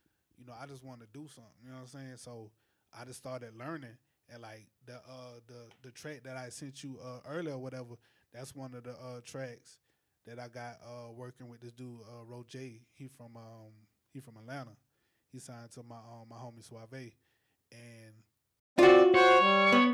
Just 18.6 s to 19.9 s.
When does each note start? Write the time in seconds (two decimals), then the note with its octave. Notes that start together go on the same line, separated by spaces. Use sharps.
18.79 C4 F4 F#4 D5
19.14 C5 C#5 F#5
19.41 G3
19.72 B3